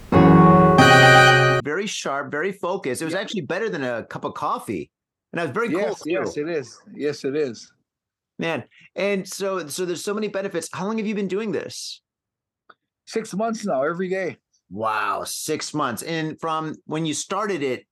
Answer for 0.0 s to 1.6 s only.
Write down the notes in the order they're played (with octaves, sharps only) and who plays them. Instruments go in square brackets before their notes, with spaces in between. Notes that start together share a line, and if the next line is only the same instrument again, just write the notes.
[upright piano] A1 F#2 [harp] F#4 G#4 C#5
[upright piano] C3 [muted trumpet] D#5 [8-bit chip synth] G5 F#6 [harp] D#6 G#6 A#6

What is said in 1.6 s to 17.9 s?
very sharp, very focused. It was actually better than a cup of coffee, and I was very yes, cold. too. yes, it is. Yes, it is. man. And so, so there's so many benefits. How long have you been doing this? Six months now, every day. Wow, six months. And from when you started it